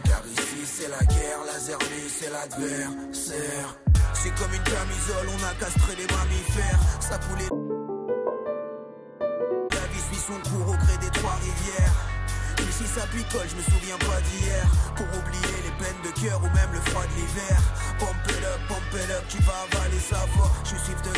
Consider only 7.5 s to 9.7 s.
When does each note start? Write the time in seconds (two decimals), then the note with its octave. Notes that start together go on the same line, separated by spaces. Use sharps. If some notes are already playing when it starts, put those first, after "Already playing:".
7.51 D3 A3 D4 C5
7.70 A4
7.88 G4
8.08 B4
8.27 C5
8.46 D5
9.21 D5
9.40 B4
9.51 F#4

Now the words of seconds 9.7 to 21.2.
la vie, son cours au gré des trois rivières. Ici ça picole, je me souviens pas d'hier. Pour oublier les peines de cœur ou même le froid de l'hiver. Pump it up, pump it up, tu vas avaler sa voix. Je suis de